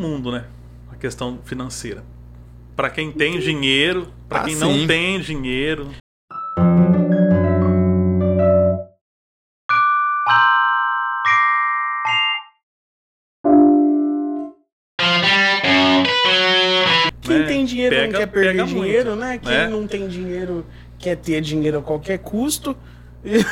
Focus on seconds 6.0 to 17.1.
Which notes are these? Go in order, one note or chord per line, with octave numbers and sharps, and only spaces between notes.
E6
F2
F#3
D4
G#6
F#2
E5
C#6
D5
E5
D6 F#6 D7
G#5 A#5 C6 E6 G6 F#7
D6 A#6 C7 D7
A5 C7 F7
D4 F4 G4 E5
F3
G3
F#2
B4
F#3
E3